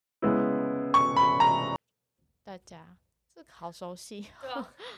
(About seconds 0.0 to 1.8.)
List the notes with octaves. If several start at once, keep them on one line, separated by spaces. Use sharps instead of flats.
C#3 G#3 B3 E4
C#6
B5
A#5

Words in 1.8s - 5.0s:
大家这个好熟悉，对啊，